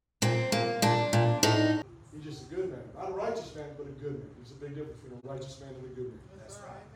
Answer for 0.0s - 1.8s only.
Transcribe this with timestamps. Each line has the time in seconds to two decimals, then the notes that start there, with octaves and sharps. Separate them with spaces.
0.22 A#2 C4
0.52 A#2 A#3
0.82 A#2 D4
1.13 A#2
1.43 A2 D#4